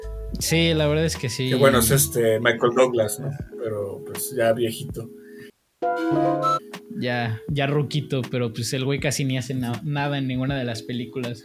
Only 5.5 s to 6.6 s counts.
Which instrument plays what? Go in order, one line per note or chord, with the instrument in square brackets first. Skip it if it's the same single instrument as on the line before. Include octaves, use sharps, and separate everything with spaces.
[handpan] F4 B4 F5
[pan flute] E4
[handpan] D3 F4 D#5
C5
[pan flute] E6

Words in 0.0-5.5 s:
Sí, la verdad es que sí. Que bueno, es este Michael Douglas, ¿no? Pero pues ya viejito.